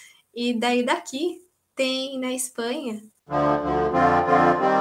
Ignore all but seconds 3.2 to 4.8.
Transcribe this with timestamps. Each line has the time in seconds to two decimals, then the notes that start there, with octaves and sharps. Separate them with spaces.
3.29 D2 D3 F3
3.62 D2 D3 F3
3.93 F2 D3 F3 C4 F4
4.26 F2 D3 F3 C4 F4
4.59 D#3 G3 C4